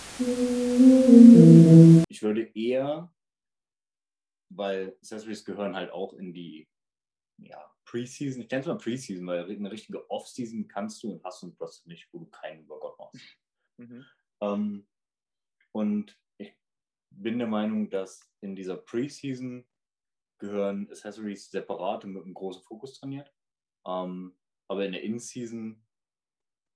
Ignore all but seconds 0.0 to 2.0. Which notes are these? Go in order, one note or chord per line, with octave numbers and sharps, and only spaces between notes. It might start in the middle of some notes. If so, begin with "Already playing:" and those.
B3
C4
A#3
E3
E3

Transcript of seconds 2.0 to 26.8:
Ich würde eher, weil Accessories gehören halt auch in die ja, Preseason, ich nenne es mal Preseason, weil eine richtige Offseason kannst du und hast du CrossFit nicht, wo du keinen Workout machst. Mhm. Ähm, und ich bin der Meinung, dass in dieser Preseason gehören Accessories separat und mit einem großen Fokus trainiert. Ähm, aber in der In-Season,